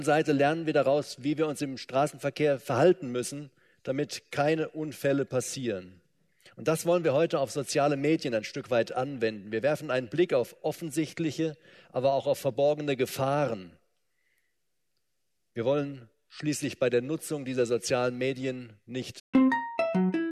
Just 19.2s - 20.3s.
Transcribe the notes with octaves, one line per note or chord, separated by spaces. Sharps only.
C4
A#5
E5
F#3
E4